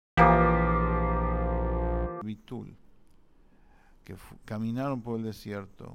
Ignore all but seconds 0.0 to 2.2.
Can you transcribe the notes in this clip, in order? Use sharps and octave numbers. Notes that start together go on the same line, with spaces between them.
A#1 E3 F3 A#3 G4